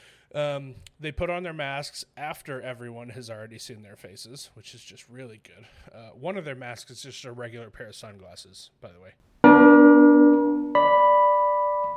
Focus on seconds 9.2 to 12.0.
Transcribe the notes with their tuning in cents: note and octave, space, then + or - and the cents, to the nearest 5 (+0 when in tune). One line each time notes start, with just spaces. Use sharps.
B3 +0 D4 +0 A#4 +40
D5 +0 B5 +0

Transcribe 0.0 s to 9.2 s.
Um, they put on their masks after everyone has already seen their faces, which is just really good. Uh, one of their masks is just a regular pair of sunglasses, by the way.